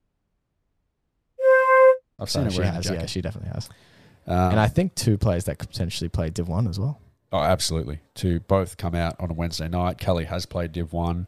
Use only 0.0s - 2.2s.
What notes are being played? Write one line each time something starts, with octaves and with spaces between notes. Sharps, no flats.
C5